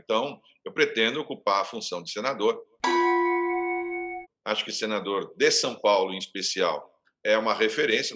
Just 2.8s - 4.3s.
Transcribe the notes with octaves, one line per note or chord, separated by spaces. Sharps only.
F4 F#5 B5 G#6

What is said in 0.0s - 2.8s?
Então, eu pretendo ocupar a função de senador.